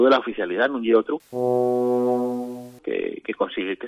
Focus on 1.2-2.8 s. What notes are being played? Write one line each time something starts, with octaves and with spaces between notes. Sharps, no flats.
B2